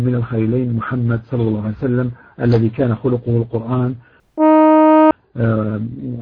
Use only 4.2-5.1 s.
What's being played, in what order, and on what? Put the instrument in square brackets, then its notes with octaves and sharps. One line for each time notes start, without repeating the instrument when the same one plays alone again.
[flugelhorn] D#4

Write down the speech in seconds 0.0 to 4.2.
من الخليلين محمد صلى الله عليه وسلم الذي كان خلقه القرآن